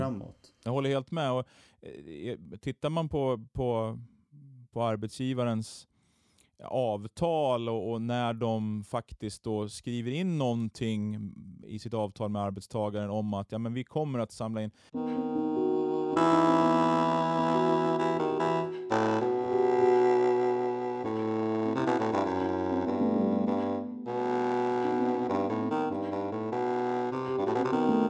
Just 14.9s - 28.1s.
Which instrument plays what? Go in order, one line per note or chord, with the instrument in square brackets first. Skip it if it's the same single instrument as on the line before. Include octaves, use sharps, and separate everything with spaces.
[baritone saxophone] D#3 [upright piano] B3
[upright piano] C4
D#4
F#4
D#4
[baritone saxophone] E3 [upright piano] E4
[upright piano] D#4
C4
B3
B3
F#4
E4
E4
[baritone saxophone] E3 [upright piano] G4
[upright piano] G4
[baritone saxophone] D#3
[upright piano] G4
[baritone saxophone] E3
[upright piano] F#4
[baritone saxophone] A2
[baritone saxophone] B2 [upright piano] F#4
[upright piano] F#4
G4
G4
F#4
[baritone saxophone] A2 [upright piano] E4
[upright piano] C4
[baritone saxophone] C3 [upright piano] E4
[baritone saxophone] B2
[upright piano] F#4
[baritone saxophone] A2
[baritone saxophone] G2 [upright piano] G4
[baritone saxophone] F#2 [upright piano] F#4
[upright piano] E4
C4
[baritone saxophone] G2 [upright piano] B3
[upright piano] A3
G3
B3
[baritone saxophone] G2
B2
[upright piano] D#4
B3
C4
B3
[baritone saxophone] G2 [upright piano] D#4
[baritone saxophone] A2 [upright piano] B3
[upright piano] C4
[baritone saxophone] D#3
[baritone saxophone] G2 [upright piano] D#4
[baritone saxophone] G2
A2
B2
C3
[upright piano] G4
[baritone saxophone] G2
[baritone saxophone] A2 [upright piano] F#4
[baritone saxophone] B2 [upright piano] C4
[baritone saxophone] C3
[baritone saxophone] D#3 [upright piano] B3
[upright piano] A3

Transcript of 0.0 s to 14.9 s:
framåt. Jag håller helt med. Och, eh, tittar man på, på, på arbetsgivarens avtal och, och, när de faktiskt då skriver in någonting i sitt avtal med arbetstagaren om att ja, men vi kommer att samla in,